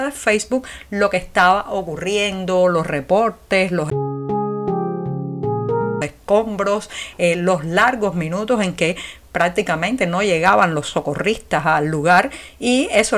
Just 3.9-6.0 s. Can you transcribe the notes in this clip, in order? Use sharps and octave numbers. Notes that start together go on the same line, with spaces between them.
C#3 G#4
G#3 G#4
F3 G4
C#3
A#2 G#4
A#4
G#3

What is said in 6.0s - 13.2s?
escombros, eh, los largos minutos en que prácticamente no llegaban los socorristas al lugar y eso